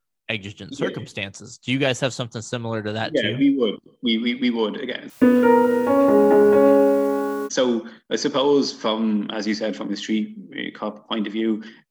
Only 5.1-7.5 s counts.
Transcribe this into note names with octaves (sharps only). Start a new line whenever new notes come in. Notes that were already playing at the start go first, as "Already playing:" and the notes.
B3
A#4
A#4
C#4
G#3
G#3
C#4